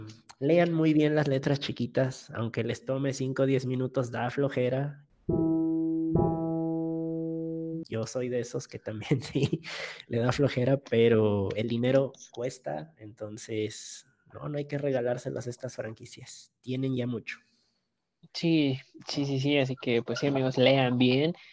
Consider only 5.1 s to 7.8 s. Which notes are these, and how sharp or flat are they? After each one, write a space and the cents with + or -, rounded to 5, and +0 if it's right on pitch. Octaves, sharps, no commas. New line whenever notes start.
E3 -30
E3 -20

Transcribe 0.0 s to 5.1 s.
lean muy bien las letras chiquitas, aunque les tome 5 o 10 minutos, da flojera.